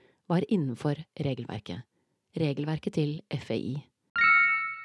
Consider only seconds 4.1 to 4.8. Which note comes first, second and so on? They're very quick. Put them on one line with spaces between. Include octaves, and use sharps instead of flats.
F6 A#6 C#7 E6